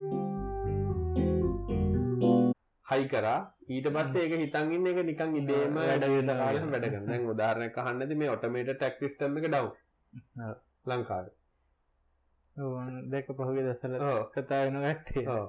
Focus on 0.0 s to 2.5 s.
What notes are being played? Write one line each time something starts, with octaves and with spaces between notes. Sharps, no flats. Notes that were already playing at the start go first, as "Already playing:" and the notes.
Already playing: D3 G4
G3 C4 F4
G1
G2 D3 G3
G4
E2 F#4
C#3 E3 G#3 C4
G1 F4
F2 D3 G3 A#3 F#4
B2 G4
F#4
G#3 B3 D4 F4
F#4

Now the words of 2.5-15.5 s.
හයි කරා. ඊට පස්සේ ඒක හිතන් ඉන්න එක නිකන් ඉබේම වැඩ වෙන කාලෙම වැඩ කරනවා දැන් උදාහරණයක් අහන්නදී මේ ඔටෝමේටඩ් ටැක්ස් සිස්ටම් එක ඩවුන් ලංකාවේ. දෙක පහුගේ දසල කතා වෙන ගට්ටේ